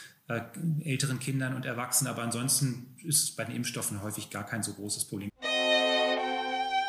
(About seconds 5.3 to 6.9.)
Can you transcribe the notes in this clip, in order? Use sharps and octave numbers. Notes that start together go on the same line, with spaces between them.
C4 F#4 A4 D#5
G5